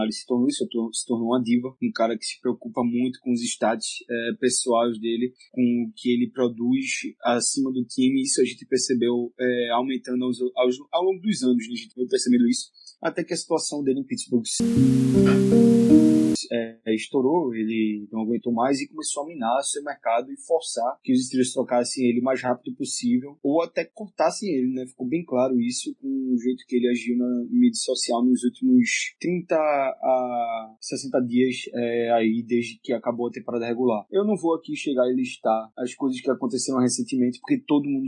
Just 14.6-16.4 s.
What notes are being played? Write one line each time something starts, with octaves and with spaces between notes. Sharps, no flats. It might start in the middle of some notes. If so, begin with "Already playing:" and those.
Already playing: G3 A#3
C3
G3
A#3
D#4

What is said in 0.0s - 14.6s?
Ele se tornou isso, se tornou uma diva, um cara que se preocupa muito com os stats é, pessoais dele, com o que ele produz acima do time. Isso a gente percebeu é, aumentando aos, aos, ao longo dos anos, né? a gente foi percebendo isso. Até que a situação dele em Pittsburgh